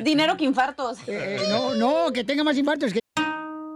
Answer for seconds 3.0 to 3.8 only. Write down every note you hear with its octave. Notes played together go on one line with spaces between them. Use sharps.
D#4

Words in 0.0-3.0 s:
dinero que infartos. Eh, no, no, que tenga más infartos que